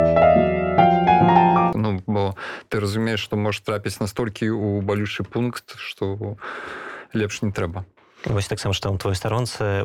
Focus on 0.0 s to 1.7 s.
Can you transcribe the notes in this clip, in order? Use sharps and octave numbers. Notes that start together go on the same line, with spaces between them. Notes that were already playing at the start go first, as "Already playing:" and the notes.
Already playing: E2 D5 E5
E5
D#5 F5
F#3
F3 F5 G5
F#5 G#5
F3
A#5
G5 A5
D6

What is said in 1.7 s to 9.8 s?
ну бо ты разумееш што можаш трапіць настолькі у балючы пункт што лепш не трэба Вось таксама што там твой старонцы